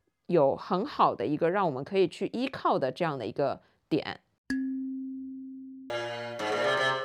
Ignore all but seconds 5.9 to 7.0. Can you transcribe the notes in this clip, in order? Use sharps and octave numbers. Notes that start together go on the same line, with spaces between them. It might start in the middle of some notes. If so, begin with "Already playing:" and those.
Already playing: A#2
G#2
A#2
C3
C3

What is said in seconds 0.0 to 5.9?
有很好的一个让我们可以去依靠的这样的一个点。